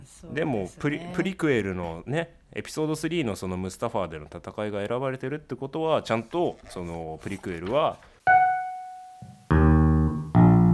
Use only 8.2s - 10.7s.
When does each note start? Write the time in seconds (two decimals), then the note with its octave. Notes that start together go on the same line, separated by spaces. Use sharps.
8.27 F#5
9.51 D#2
10.35 A#1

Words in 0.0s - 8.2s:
そうでもプリプリクエルのねエピソード3のそのムスタファーでの戦いが選ばれてるってことはちゃんとそのプリクエルは